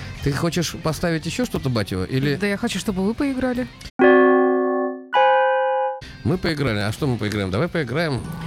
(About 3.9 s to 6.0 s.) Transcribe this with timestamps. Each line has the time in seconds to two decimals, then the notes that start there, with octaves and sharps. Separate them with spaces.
3.99 C4 F#4 D5
5.13 C5 G#5 B5 F#6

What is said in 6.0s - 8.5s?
мы поиграли? А что мы поиграем? Давай поиграем.